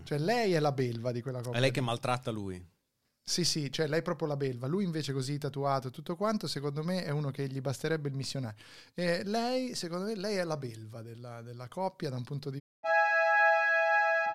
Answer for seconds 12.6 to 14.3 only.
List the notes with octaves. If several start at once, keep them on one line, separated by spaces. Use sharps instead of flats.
E5 G#5